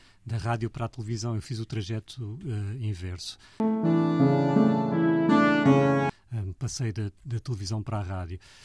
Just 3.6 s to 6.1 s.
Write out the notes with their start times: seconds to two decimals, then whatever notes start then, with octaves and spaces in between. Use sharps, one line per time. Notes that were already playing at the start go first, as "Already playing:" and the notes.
Already playing: A3
3.83 E3 D4
4.19 C#3
4.56 A3
4.92 E3 E4
5.29 A3 D4
5.65 C#3 C#4